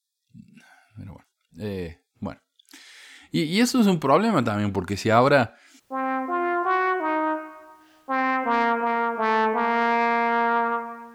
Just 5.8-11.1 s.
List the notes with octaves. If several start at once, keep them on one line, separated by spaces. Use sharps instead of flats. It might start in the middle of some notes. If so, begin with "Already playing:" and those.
C4
F4
F#4
D#4
C4
A#3
A#3
A3
A#3